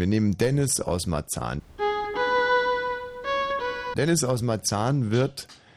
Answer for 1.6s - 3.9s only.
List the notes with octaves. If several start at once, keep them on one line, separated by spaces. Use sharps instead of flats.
G#4
B4
C#5
B4